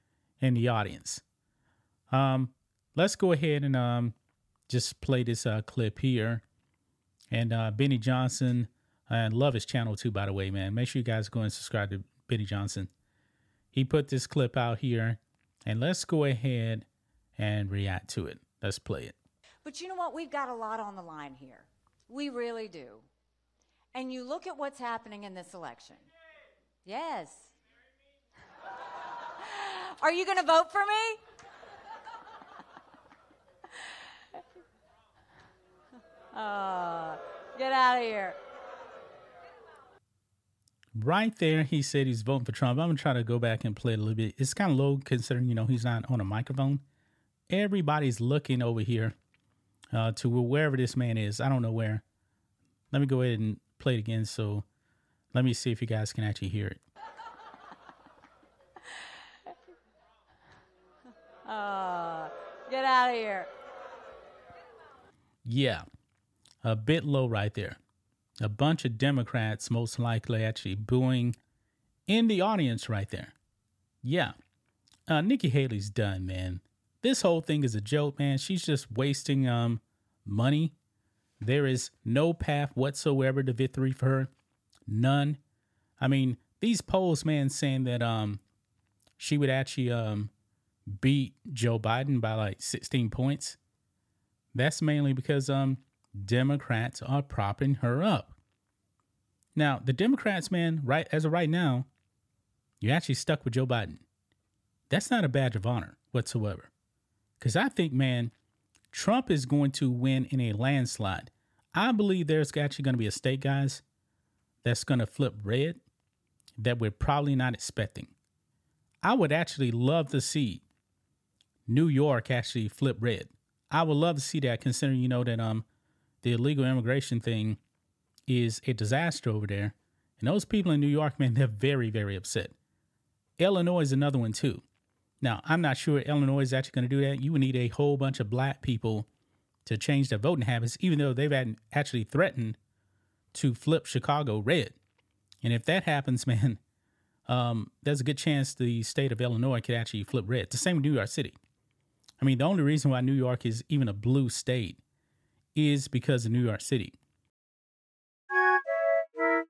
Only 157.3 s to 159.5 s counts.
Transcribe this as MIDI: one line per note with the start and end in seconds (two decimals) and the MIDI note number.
158.31 158.56 66
158.31 158.56 80
158.31 158.56 85
158.31 158.56 92
158.65 158.98 73
158.65 158.98 76
159.14 159.37 64
159.14 159.37 70